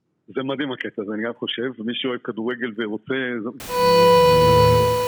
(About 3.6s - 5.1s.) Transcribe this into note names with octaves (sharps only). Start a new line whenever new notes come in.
G#2 F3 B4
D#2 A2 A4